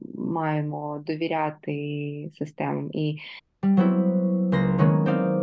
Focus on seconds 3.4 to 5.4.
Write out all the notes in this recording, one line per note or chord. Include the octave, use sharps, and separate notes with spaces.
G3
F#3 B3 C4 E4
C#2 A#3 B4 C6 A#6
D#3 F#3 G#3 A#3 B3 C#4
C4 D#4 D5 F5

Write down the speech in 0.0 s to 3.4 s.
маємо довіряти системам і